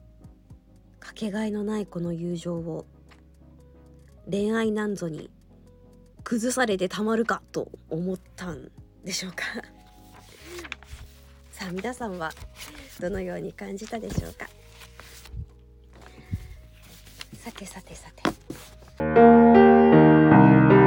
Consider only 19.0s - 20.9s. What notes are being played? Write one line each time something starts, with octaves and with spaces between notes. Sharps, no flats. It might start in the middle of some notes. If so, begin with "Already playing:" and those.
Already playing: D#2
A#3
G4
D#3
C2
G3